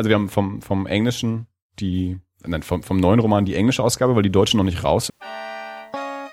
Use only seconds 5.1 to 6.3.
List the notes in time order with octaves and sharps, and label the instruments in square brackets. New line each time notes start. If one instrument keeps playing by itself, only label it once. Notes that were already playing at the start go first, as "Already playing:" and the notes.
[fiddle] A3 A#5 [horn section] D4 D5 G5
[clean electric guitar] C#4 [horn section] C#5 F5 [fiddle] D#5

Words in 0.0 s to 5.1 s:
Also wir haben vom vom Englischen die Nein, vom, vom neuen Roman die englische Ausgabe, weil die deutsche noch nicht raus